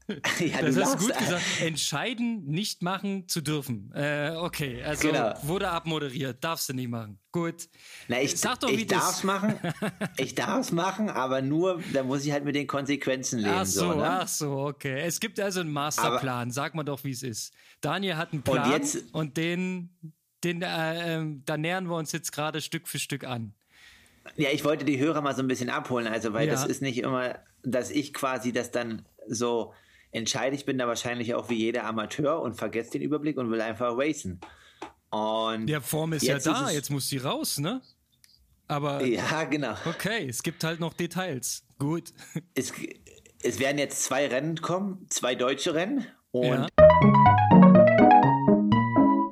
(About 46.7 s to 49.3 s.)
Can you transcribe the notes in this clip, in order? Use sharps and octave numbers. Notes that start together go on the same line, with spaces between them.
E2 D#5
B5
C#3 G#3 C#6
B5
G#2 F#5
G#5
D#3 F#3 A#3 A#5
C#5
A#2 D#5
E5
G#3 B3 D#4 F#5
G#5
C#3 A#5
G#3 D#4
A#2 B5
G#3 C#4 E4